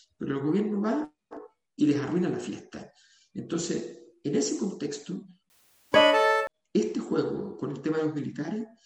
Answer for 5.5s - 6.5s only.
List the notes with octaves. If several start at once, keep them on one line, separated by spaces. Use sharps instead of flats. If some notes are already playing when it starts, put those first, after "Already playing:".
D4 C#5 D#5 B5
A4 A5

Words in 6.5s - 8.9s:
este juego con el tema de los militares